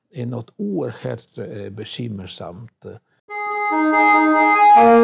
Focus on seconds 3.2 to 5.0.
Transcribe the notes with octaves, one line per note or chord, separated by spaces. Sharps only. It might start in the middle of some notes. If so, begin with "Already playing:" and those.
G#4
G#4
D#4
G#4
D#4
G#4
G#5
A#3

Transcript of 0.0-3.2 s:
är något oerhört eh, bekymmersamt.